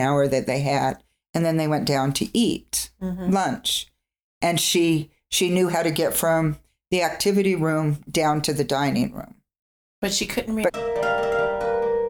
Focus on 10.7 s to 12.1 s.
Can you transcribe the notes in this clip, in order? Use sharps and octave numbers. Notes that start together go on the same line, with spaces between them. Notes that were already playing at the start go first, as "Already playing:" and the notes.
A#3 E5
G3
F5
A#3
E5
F5
G3
A#3 B4
A#3